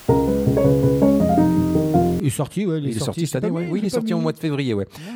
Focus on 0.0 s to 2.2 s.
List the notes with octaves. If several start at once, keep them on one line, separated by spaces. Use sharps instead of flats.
C#2 A#4 A#5
G#3 B4
C#2
C#5
C#3 B4
C#2 B4
G#3 C#4 C#5
F1 D#5
F5
F1 D#4 D#5
F1
D#3
F1 F4 F5